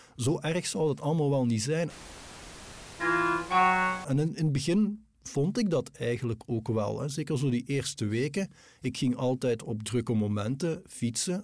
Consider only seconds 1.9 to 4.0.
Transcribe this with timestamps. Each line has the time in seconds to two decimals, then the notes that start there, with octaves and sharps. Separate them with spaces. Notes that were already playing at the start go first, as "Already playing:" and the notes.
3.00 E3 F4 G#6 A#6
3.51 F#3 F#4 C#5 F#5 G5 C#6